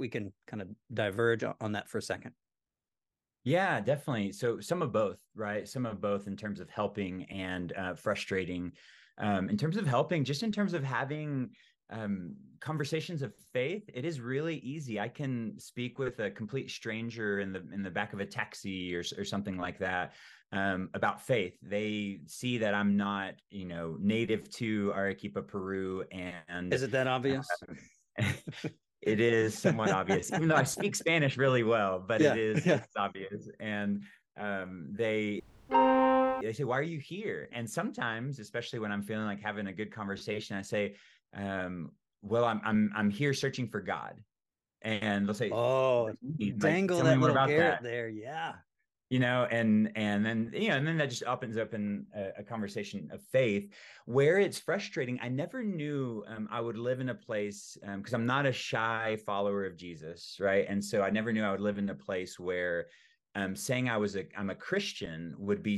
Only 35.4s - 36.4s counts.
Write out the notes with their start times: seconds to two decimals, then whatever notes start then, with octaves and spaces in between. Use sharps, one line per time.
35.71 C4 G#4 C5 A#5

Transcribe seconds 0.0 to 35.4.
we can kind of diverge on that for a second yeah, definitely. So some of both, right? Some of both in terms of helping and uh, frustrating. Um, in terms of helping, just in terms of having um, conversations of faith, it is really easy. I can speak with a complete stranger in the in the back of a taxi or or something like that um, about faith. They see that I'm not, you know, native to Arequipa, Peru, and is it that obvious? It is somewhat obvious, even though I speak Spanish really well, but yeah, it is yeah. obvious. And um, they